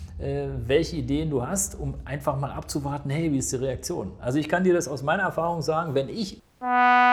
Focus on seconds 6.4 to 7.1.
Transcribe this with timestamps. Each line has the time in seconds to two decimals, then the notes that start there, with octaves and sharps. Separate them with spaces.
6.64 B3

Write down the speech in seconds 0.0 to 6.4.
welche Ideen du hast, um einfach mal abzuwarten, hey, wie ist die Reaktion? Also ich kann dir das aus meiner Erfahrung sagen, wenn ich